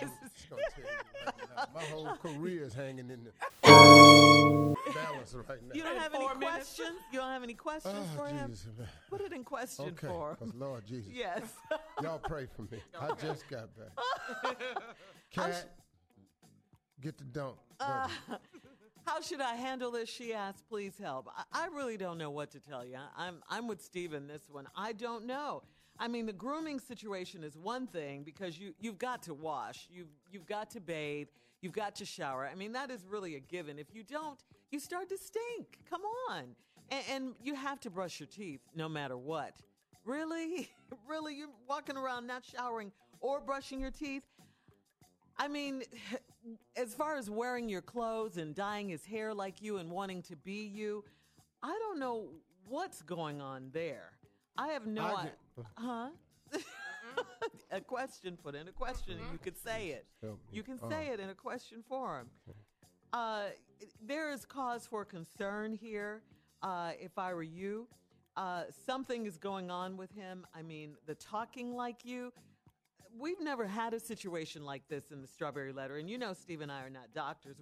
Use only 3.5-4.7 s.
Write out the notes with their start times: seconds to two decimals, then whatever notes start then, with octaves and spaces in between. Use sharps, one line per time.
3.66 G#2 D3 A#3 C#6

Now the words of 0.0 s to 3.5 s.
This I'm is- just gonna tell you right now, my whole career is hanging in the